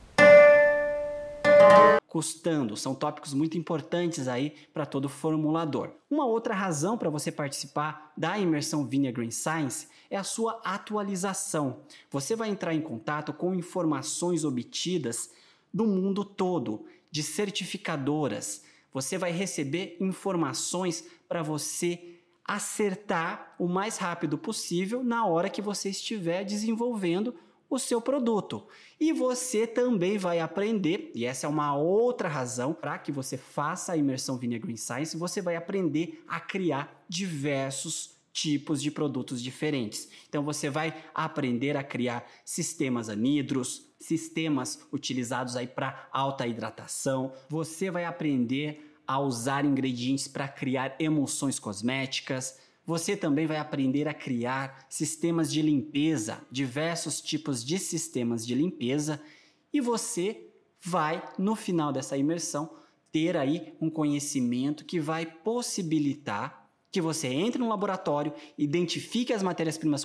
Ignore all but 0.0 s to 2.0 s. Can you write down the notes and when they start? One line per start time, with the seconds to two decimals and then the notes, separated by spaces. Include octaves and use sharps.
0.18 D4
1.44 D4
1.60 G#3
1.70 G#3
1.76 A3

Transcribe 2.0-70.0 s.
custando. São tópicos muito importantes aí para todo formulador. Uma outra razão para você participar da imersão Vinha Green Science é a sua atualização. Você vai entrar em contato com informações obtidas do mundo todo, de certificadoras. Você vai receber informações para você acertar o mais rápido possível na hora que você estiver desenvolvendo o seu produto. E você também vai aprender, e essa é uma outra razão para que você faça a imersão Vinha Green Science, você vai aprender a criar diversos tipos de produtos diferentes. Então você vai aprender a criar sistemas anidros, sistemas utilizados aí para alta hidratação. Você vai aprender a usar ingredientes para criar emulsões cosméticas você também vai aprender a criar sistemas de limpeza, diversos tipos de sistemas de limpeza, e você vai, no final dessa imersão, ter aí um conhecimento que vai possibilitar que você entre no laboratório, identifique as matérias-primas